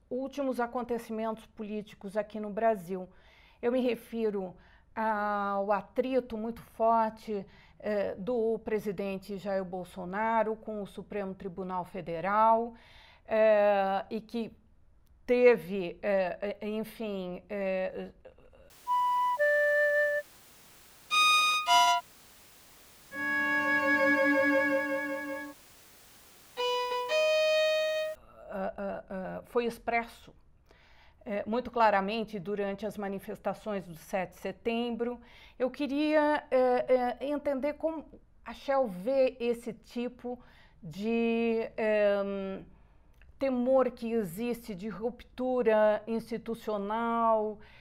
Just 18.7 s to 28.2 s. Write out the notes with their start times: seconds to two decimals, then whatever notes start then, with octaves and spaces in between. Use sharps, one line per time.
18.88 B5
19.39 D5
21.12 D#6
21.68 F5 B5
23.15 D4 C#5
26.57 B4
27.09 D#5